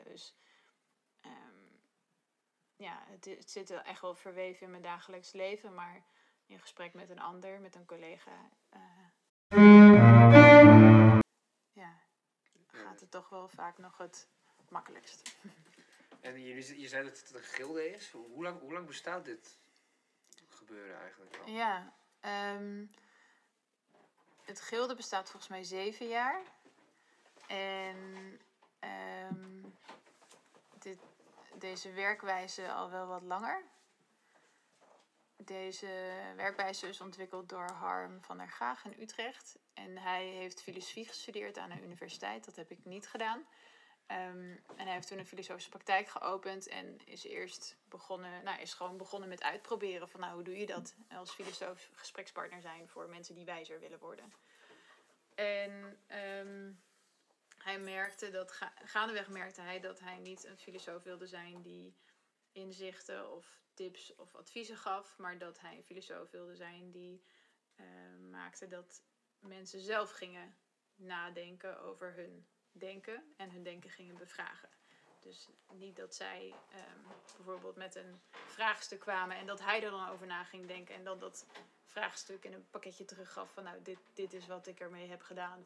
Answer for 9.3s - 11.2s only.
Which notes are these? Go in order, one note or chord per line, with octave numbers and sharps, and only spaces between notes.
G#3
A#2
D4
A2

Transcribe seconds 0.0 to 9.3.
Dus ehm, ja, het, zit wel echt wel verweven in mijn dagelijks leven, maar in gesprek met een ander, met een collega, eh,